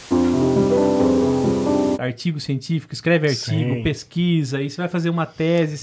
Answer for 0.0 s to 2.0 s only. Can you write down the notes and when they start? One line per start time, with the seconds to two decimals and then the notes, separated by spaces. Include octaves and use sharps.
0.11 F2 D4 F4
0.33 C3
0.41 D#4 G4
0.56 G3
0.70 G4 B4
0.77 D4
0.99 F2 G#4 C5
1.17 G#4
1.21 C3 G4 B4
1.44 G3 F4 G#4
1.66 D4 D#4 G4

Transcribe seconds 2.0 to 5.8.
artigo científico, escreve artigo, Sim. pesquisa, aí você vai fazer uma tese.